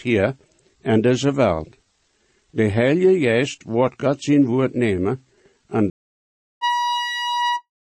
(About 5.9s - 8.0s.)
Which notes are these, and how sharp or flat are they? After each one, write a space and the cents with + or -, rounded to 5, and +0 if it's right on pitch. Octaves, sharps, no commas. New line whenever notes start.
B5 -40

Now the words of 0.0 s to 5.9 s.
hier in deze wereld. De Heilige Geest wordt God zijn woord nemen, en